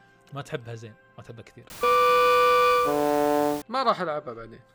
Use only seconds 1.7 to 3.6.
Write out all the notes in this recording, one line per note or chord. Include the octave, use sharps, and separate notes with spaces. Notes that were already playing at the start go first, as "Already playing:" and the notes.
B4 D6
D3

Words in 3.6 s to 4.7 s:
ما راح ألعبها بعدين.